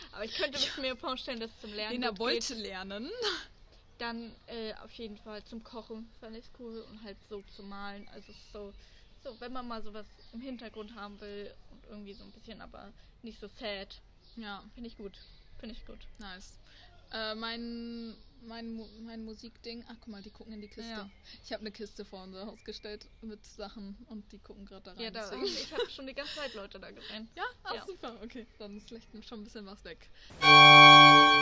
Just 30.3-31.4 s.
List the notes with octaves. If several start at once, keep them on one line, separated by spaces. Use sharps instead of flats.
D3 G5 C#6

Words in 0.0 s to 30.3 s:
Aber ich könnte mir vorstellen, dass es zum Lernen Lena wollte geht. lernen. Dann äh, auf jeden Fall zum Kochen fand ich cool und halt so zum Malen. Also es so, so, wenn man mal sowas im Hintergrund haben will und irgendwie so ein bisschen, aber nicht so sad. Ja, Finde ich gut. Finde ich gut. nice. Äh, mein, mein, mein Musikding. Ach, guck mal, die gucken in die Kiste. Ja. Ich habe eine Kiste vor unser Haus gestellt mit Sachen und die gucken gerade da rein. Ja, da, deswegen- ich habe schon die ganze Zeit Leute da gesehen. Ja, ach, Ja. super, okay. Dann ist vielleicht schon ein bisschen was weg.